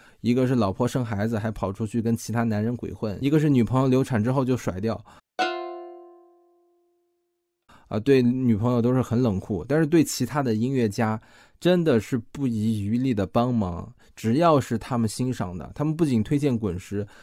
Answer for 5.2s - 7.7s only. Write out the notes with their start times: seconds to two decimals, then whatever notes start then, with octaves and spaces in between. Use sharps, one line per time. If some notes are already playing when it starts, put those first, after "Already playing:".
5.39 F4 C5 E5 F#5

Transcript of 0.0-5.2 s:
一个是老婆生孩子还跑出去跟其他男人鬼混，一个是女朋友流产之后就甩掉，